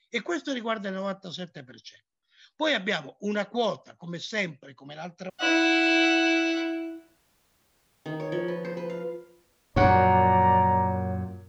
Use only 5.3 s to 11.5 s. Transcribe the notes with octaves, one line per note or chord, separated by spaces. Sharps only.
E4 F#5
D#3
C#5
F3
B4
C5
B4
F5
F#2 A#2 F3 C#5 D5 F#5 A#5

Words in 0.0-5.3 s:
E questo riguarda il 97%. Poi abbiamo una quota, come sempre, come l'altra